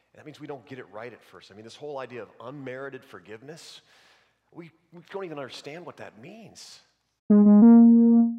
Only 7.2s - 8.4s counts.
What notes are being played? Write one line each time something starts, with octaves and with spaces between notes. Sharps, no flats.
G#3
G#3
A#3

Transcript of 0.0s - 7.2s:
and that means we don't get it right at first. I mean, this whole idea of unmerited forgiveness, we, we don't even understand what that means.